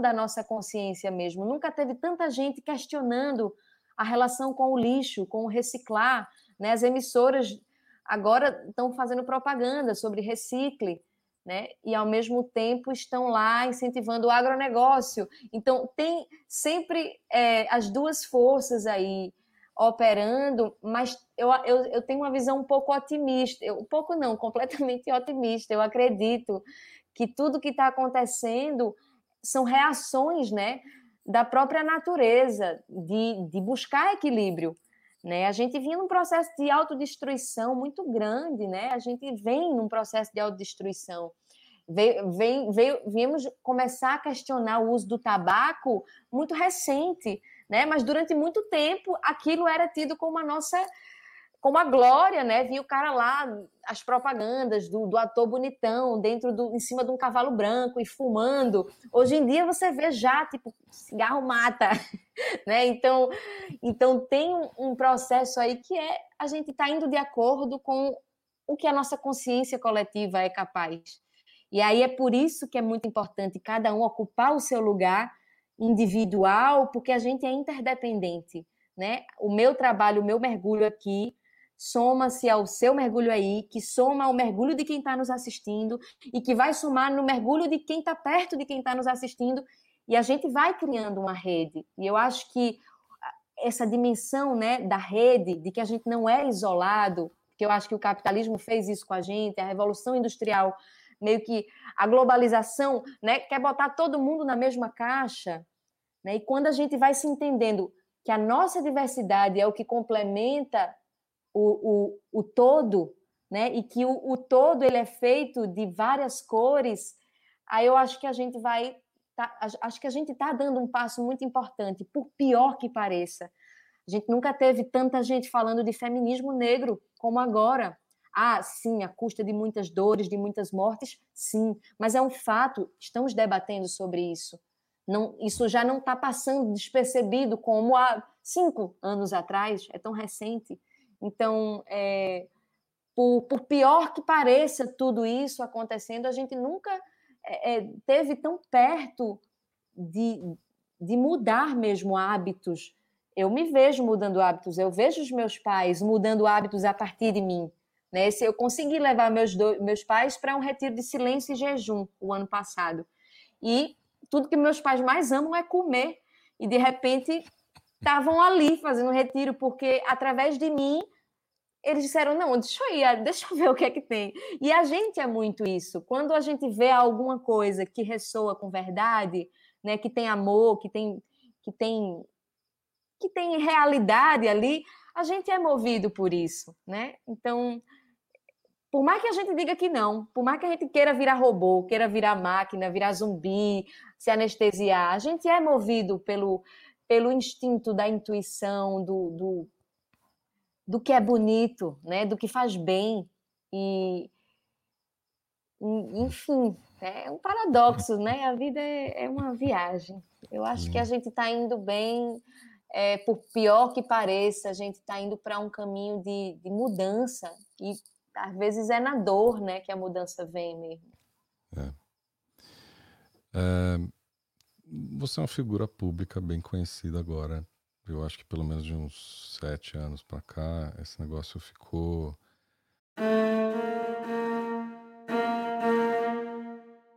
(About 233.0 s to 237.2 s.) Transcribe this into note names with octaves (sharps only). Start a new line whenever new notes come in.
A3
A#3
A#3
A#3
A#3